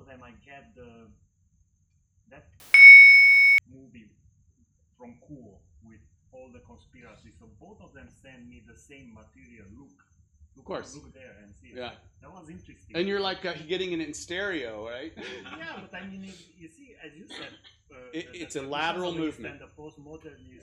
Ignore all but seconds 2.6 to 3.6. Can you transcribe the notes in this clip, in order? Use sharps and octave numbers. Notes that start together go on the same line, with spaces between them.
C#7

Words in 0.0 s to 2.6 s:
them I get the that